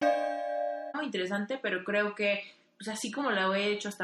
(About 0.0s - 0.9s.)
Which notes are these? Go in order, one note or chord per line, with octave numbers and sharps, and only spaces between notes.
D4 D5 D#5 F5 G6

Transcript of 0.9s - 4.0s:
muy interesante, pero creo que pues así como lo he hecho hasta